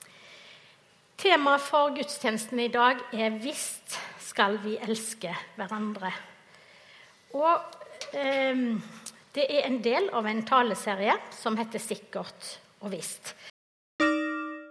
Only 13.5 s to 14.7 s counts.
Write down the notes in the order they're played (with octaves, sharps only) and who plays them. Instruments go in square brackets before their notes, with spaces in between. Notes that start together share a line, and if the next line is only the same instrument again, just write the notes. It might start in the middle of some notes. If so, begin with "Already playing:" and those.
[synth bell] D#4 D5 D6 F6 A#6 E7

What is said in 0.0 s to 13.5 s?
Temaet for gudstjenesten i dag er 'Visst skal vi elske hverandre'. Og eh, Det er en del av en taleserie som heter 'Sikkert og visst'.